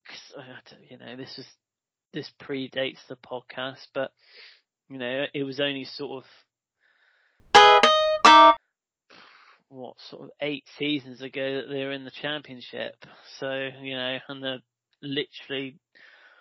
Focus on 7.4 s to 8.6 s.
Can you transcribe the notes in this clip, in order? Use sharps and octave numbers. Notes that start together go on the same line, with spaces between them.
G#4 B4 D#5 E5
D#5
D#4 E5 D6